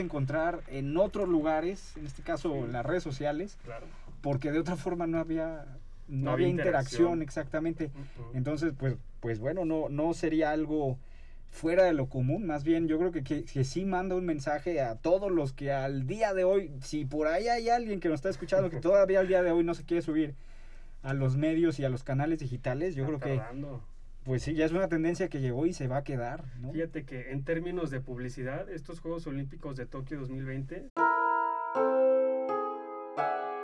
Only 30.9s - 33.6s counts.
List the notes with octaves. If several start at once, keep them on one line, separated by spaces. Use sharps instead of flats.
E4 A#4
C4 A4
G#4
D5 E5 F#5 G#5